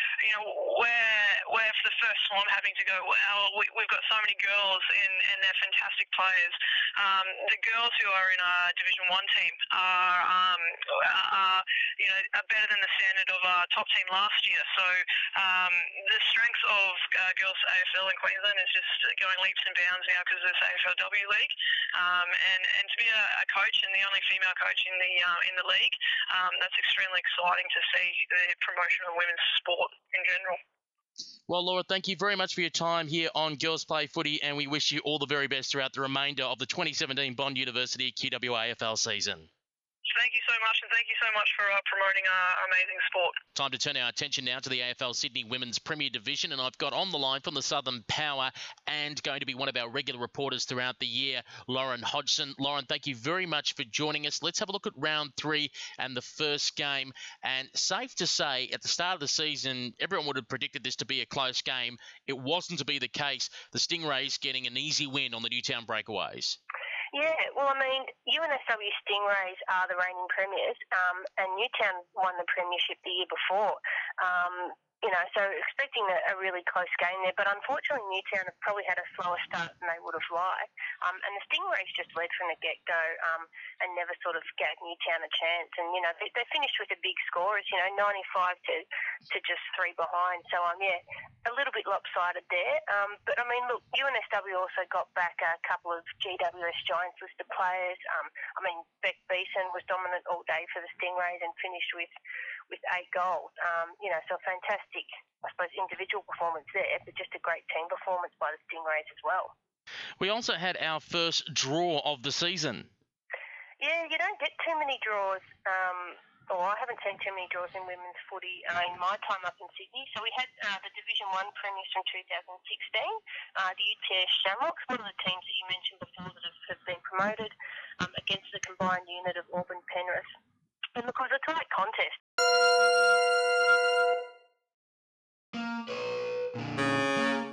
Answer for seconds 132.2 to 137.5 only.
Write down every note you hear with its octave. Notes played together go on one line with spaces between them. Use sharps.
B4 F5 F6
A#3
B4 C#5
A#2 D3
C#3
A#3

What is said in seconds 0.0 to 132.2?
you know we're we're for the first time having to go. Well, we, we've got so many girls and and they're fantastic players. Um, the girls who are in our Division One team are um, are you know are better than the standard of our top team last year. So um, the strength of uh, girls AFL in Queensland is just going leaps and bounds now because of this AFLW league, um, and and to be a, coach and the only female coach in the uh, in the league. Um, that's extremely exciting to see the promotion of women's sport in general. Well, Laura, thank you very much for your time here on Girls Play Footy, and we wish you all the very best throughout the remainder of the 2017 Bond University QWAFL season. Thank you so much, and thank you so much for uh, promoting our amazing sport. Time to turn our attention now to the AFL Sydney Women's Premier Division, and I've got on the line from the Southern Power and going to be one of our regular reporters throughout the year, Lauren Hodgson. Lauren, thank you very much for joining us. Let's have a look at round three and the first game. And safe to say, at the start of the season, everyone would have predicted this to be a close game. It wasn't to be the case. The Stingrays getting an easy win on the Newtown Breakaways. Yeah, well, I mean, UNSW Stingrays are the reigning premiers, um, and Newtown won the premiership the year before. Um, you know, so expecting a, a, really close game there. But unfortunately, Newtown have probably had a slower start than they would have liked. Um, and the Stingrays just led from the get go um, and never sort of gave Newtown a chance. And, you know, they, they finished with a big score, as you know, 95 to, to just three behind. So, um, yeah, a little bit lopsided there. Um, but, I mean, look, UNSW also got back a couple of GWS Giants listed players. Um, I mean, Beck Beeson was dominant all day for the Stingrays and finished with with eight goals. Um, you know, so fantastic, I suppose, individual performance there, but just a great team performance by the Stingrays as well. We also had our first draw of the season. Yeah, you don't get too many draws. Um, or I haven't seen too many draws in women's footy uh, in my time up in Sydney. So we had uh, the Division One premiers from 2016, uh, the UTS Shamrocks, one of the teams that you mentioned before that have, have been promoted um, against the combined unit of Auburn Penrith and look, it a tight contest.